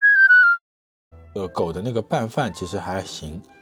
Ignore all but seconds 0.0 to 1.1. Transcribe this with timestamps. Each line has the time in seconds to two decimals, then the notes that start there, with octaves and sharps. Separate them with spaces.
0.02 G#6
0.16 G6
0.29 F#6
0.43 F6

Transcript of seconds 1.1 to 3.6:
呃，狗的那个拌饭其实还行，